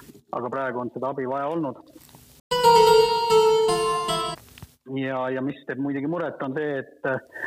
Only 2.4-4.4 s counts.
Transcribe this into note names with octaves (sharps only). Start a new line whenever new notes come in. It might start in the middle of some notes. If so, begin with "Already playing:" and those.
B4
A#4
A4
A#4
A4
F4
E4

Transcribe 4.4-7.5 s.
ja, ja mis teeb muidugi muret, on see, et,